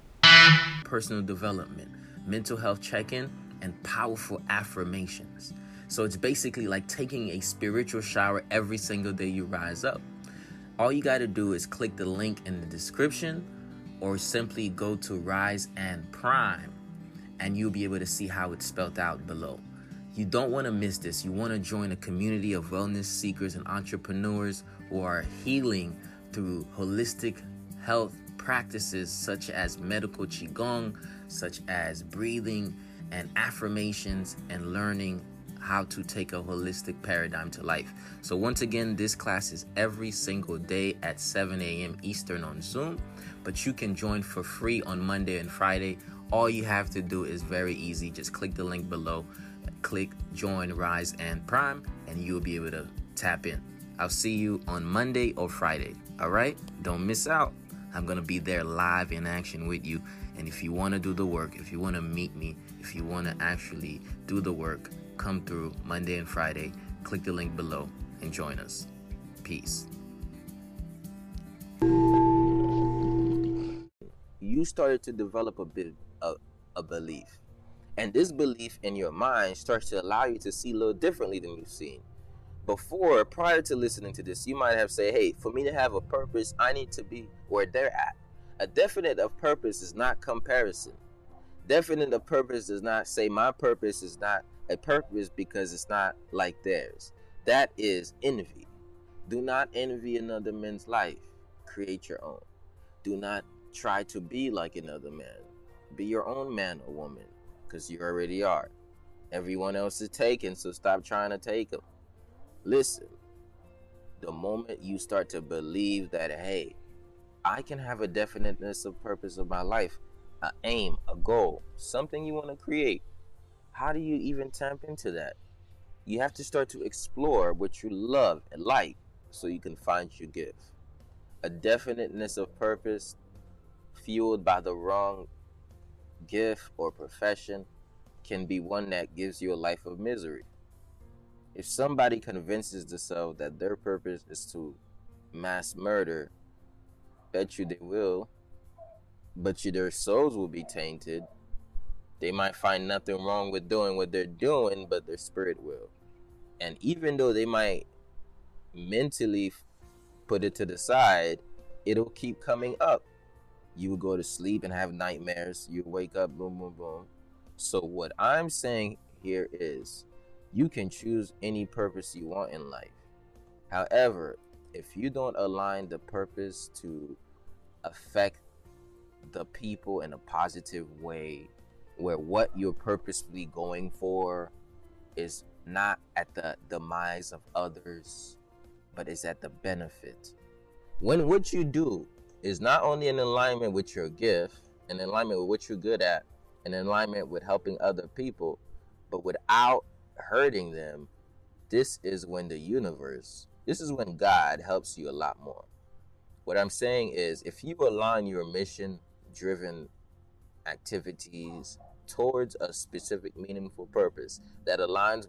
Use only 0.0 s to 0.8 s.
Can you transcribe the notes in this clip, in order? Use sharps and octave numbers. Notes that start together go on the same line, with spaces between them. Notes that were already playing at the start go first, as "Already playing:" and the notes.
E3